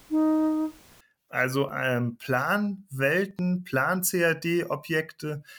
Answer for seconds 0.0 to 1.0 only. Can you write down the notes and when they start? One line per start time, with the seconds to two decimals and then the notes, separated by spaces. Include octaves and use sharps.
0.11 D#4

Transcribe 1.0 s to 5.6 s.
Also ähm, Planwelten, Plan-CAD-Objekte